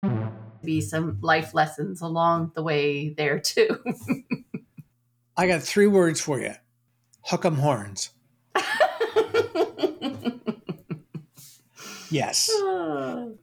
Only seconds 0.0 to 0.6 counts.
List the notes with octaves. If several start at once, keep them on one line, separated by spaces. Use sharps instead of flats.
G3
B2
A2